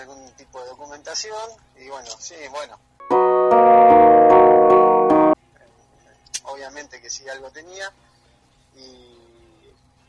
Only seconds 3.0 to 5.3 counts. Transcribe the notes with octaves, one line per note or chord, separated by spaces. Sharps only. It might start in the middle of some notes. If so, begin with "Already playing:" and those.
Already playing: C#5
F#3 B4 D#5
A#3
D#3
F#3
F#3
D#3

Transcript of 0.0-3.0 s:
algún tipo de documentación. Y bueno, sí, bueno,